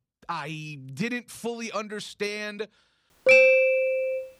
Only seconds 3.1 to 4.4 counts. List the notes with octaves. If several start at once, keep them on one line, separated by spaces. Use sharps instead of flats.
C5 D7 E7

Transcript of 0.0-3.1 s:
I didn't fully understand